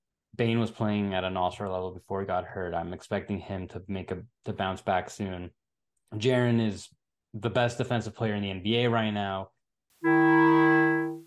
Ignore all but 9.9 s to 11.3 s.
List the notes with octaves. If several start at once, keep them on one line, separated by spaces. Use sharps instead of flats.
D#3 E4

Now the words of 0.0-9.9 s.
Bane was playing at an all star level before he got hurt. I'm expecting him to make a to bounce back soon. Jaren is the best defensive player in the NBA right now.